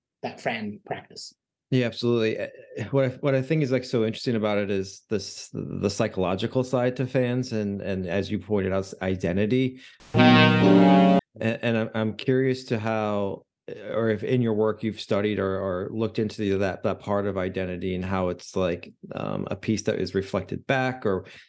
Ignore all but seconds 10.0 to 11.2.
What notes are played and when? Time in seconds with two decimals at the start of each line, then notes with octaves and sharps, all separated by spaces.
10.14 A#2 D#3 F#3 B3
10.60 C#3 F#3 A3 D4 G4